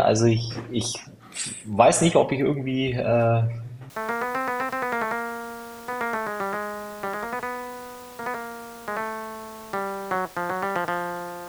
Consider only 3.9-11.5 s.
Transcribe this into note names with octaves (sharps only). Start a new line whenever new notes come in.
A3
A#3
B3
C4
B3
C4
C4
B3
A#3
A3
A#3
B3
A#3
A3
G#3
G3
G#3
G3
G#3
A#3
B3
B3
A#3
B3
A#3
G#3
A3
G3
F#3
F3
F#3
G3
F3
F3